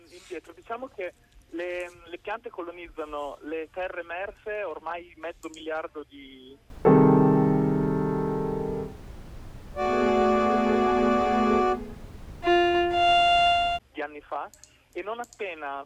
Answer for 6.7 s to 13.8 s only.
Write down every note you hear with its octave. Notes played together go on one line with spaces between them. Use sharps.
C3 D#3 G3 G#4 A4
A3 B3 F#4 G#4 D5
F4
F5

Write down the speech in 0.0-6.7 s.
indietro. Diciamo che Le, le, piante colonizzano le terre emerse ormai mezzo miliardo di,